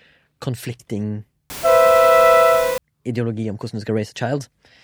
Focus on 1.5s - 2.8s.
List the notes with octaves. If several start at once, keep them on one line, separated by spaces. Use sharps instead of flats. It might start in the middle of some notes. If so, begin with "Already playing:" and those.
B4 C5 E5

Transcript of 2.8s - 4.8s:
ideologi om hvordan du skal raise a child.